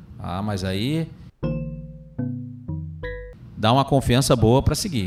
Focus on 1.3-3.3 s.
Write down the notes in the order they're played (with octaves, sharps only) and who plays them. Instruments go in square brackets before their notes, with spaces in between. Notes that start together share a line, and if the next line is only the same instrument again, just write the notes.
[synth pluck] A1 D3 E3 A#3 C5 E7
A2 C#3 B3
F2 D#3
G1 B4 G#6 A#6 B6